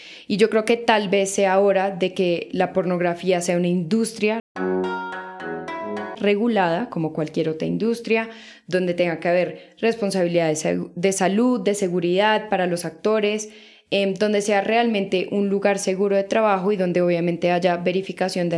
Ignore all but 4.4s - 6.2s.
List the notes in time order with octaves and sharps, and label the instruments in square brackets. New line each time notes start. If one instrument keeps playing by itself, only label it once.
[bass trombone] F#2 [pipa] F#3
[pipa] A#4
F#3
[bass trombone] E2 [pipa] F#3
[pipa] E4
[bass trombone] G#2
[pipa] F#3